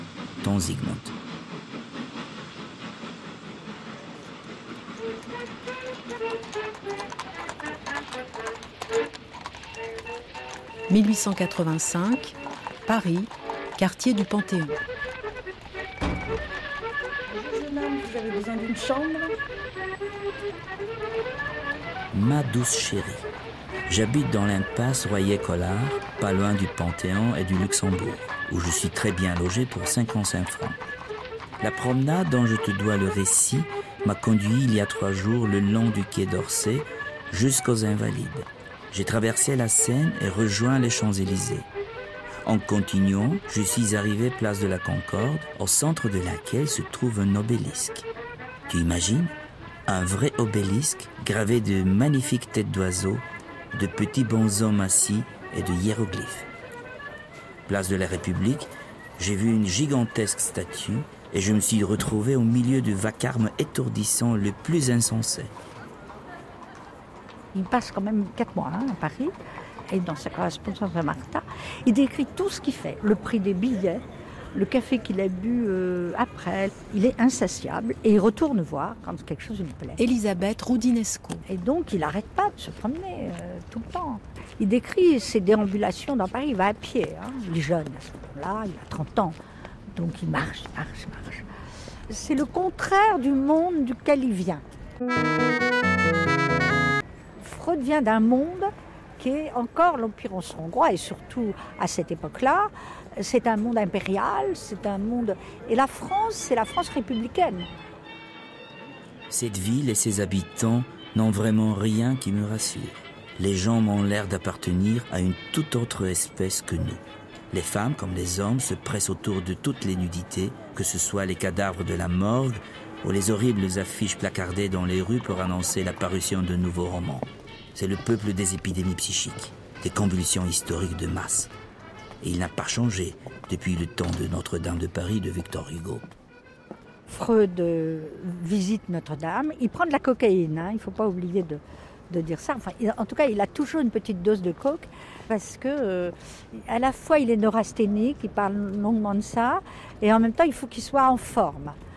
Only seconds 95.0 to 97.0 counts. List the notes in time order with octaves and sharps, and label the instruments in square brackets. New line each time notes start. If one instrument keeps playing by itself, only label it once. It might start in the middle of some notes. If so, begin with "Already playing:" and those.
Already playing: [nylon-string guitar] B3
[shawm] E4
[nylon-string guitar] D#3
[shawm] E4
[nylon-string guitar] B3 [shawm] E4
[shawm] D#4
[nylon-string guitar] B3 [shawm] F#4
[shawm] B4
[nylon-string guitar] F#2 [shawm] A4
[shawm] A4
[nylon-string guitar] E3
[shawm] G#4
[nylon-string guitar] C#3 [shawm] E4
[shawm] E4
[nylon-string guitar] E2 [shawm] E4
[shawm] F#4
[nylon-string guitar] C#3 [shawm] G#4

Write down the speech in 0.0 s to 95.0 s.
Ton Zygmunt. 1885, Paris, quartier du Panthéon. vous avez besoin d'une chambre Ma douce chérie, j'habite dans l'impasse Royer-Collard, pas loin du Panthéon et du Luxembourg, où je suis très bien logé pour 55 francs. La promenade dont je te dois le récit m'a conduit il y a trois jours le long du quai d'Orsay jusqu'aux Invalides. J'ai traversé la Seine et rejoint les Champs-Élysées. En continuant, je suis arrivé place de la Concorde, au centre de laquelle se trouve un obélisque. Tu imagines? Un vrai obélisque gravé de magnifiques têtes d'oiseaux, de petits bonshommes assis et de hiéroglyphes. Place de la République, j'ai vu une gigantesque statue et je me suis retrouvé au milieu du vacarme étourdissant le plus insensé. Il passe quand même quatre mois hein, à Paris et dans sa correspondance à Martha, il décrit tout ce qu'il fait, le prix des billets, le café qu'il a bu euh, après. Il est insatiable et il retourne voir quand quelque chose lui plaît. Elisabeth Roudinesco. Et donc il n'arrête pas de se promener euh, tout le temps. Il décrit ses déambulations dans Paris, il va à pied. Hein. Il est jeune à ce moment-là, il a 30 ans. Donc il marche, marche, marche. C'est le contraire du monde duquel il vient.